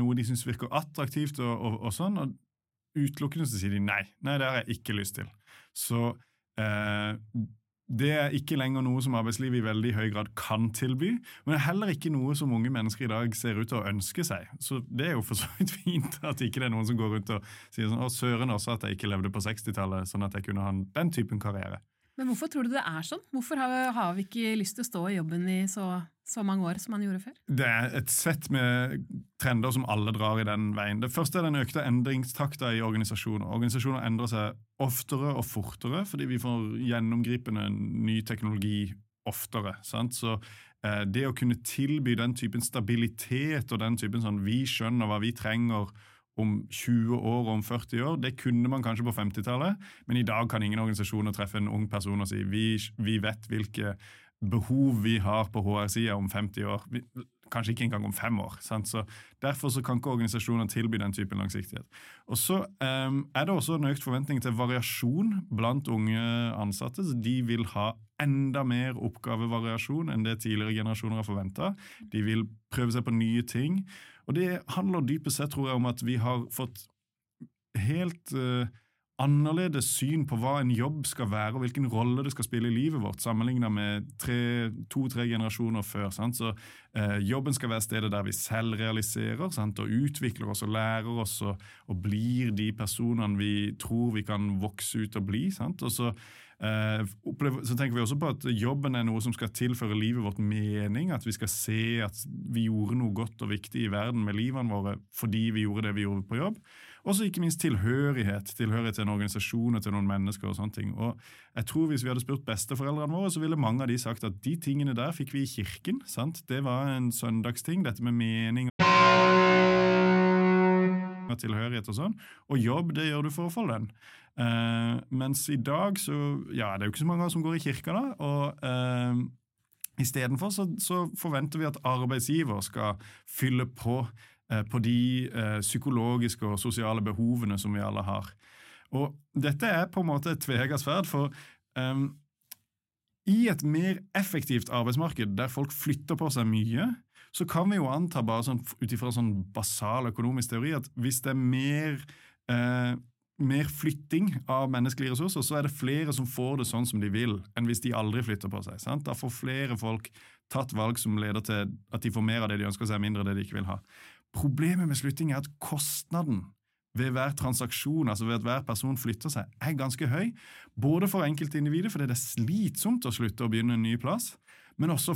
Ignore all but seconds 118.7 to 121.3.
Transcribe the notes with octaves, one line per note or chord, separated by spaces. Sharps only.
F#3 C6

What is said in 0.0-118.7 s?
noe de syns virker attraktivt og, og, og sånn. og Utelukkende så sier de nei. Nei, det har jeg ikke lyst til. Så eh, det er ikke lenger noe som arbeidslivet i veldig høy grad kan tilby, men det er heller ikke noe som unge mennesker i dag ser ut til å ønske seg. Så det er jo for så vidt fint at ikke det er noen som går rundt og sier sånn 'Å, søren også at jeg ikke levde på 60-tallet, sånn at jeg kunne ha den typen karriere'. Men hvorfor tror du det er sånn? Hvorfor har, vi ikke lyst til å stå i jobben i så så mange år som man gjorde før? Det er et sett med trender som alle drar i den veien. Det første er den økte endringstakta i organisasjoner. Organisasjoner endrer seg oftere og fortere fordi vi får gjennomgripende ny teknologi oftere. Sant? Så eh, det å kunne tilby den typen stabilitet og den typen sånn vi skjønner hva vi trenger om 20 år og om 40 år. Det kunne man kanskje på 50-tallet, men i dag kan ingen organisasjoner treffe en ung person og si vi, vi vet hvilke behov vi har på HR-sida om 50 år. Kanskje ikke engang om fem år. Sant? Så Derfor så kan ikke organisasjoner tilby den typen langsiktighet. Og Så um, er det også en økt forventning til variasjon blant unge ansatte. så De vil ha enda mer oppgavevariasjon enn det tidligere generasjoner har forventa. De vil prøve seg på nye ting. Og det handler dypest sett tror jeg, om at vi har fått helt uh, annerledes syn på hva en jobb skal være, og hvilken rolle det skal spille i livet vårt, sammenlignet med to-tre generasjoner før. Sant? Så eh, Jobben skal være stedet der vi selv realiserer sant? og utvikler oss og lærer oss og, og blir de personene vi tror vi kan vokse ut og bli. Sant? Og så så tenker vi også på at jobben er noe som skal tilføre livet vårt mening. At vi skal se at vi gjorde noe godt og viktig i verden med livene våre fordi vi gjorde det vi gjorde på jobb. Og så ikke minst tilhørighet. Tilhørighet til en organisasjon og til noen mennesker. og sånne ting. Og jeg tror Hvis vi hadde spurt besteforeldrene våre, så ville mange av de sagt at de tingene der fikk vi i kirken. sant? Det var en søndagsting, dette med mening